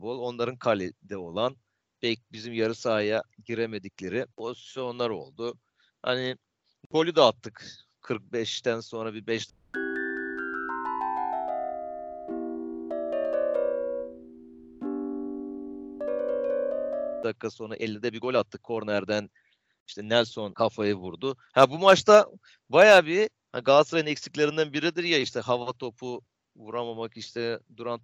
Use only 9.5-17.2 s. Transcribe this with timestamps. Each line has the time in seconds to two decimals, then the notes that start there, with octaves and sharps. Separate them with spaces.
9.74 C4 E4 G4 F#6 G#6
9.96 G6 A6
10.17 F#6 G#6
10.37 F6 G6
10.54 E6 F#6
10.69 A#5 C6
10.85 A5 B5
11.01 G5 A5
11.16 F#5 G#5
11.33 E5 F#5
11.48 D#5 F5
12.28 B3 E4 G4
12.91 D5 E5
13.12 C#5 D#5
13.25 D#5
13.33 C5 D5
13.54 B4 C#5
14.81 B3 D4 G4
16.01 D5
16.08 B4 C#5
16.19 C5
16.28 B4 C#5
16.44 C#5
16.50 C5 D5
16.71 C#5 D#5
16.93 D5 E5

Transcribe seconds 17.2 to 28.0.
dakika sonra 50'de bir gol attık kornerden. İşte Nelson kafayı vurdu. Ha bu maçta baya bir Galatasaray'ın eksiklerinden biridir ya işte hava topu vuramamak işte duran